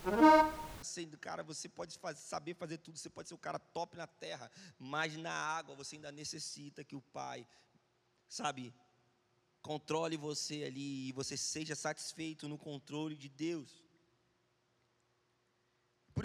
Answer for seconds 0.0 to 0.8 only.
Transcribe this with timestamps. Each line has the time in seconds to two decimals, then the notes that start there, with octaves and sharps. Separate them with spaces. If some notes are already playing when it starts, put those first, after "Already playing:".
0.05 F#3
0.11 G#3
0.16 A#3
0.21 D#4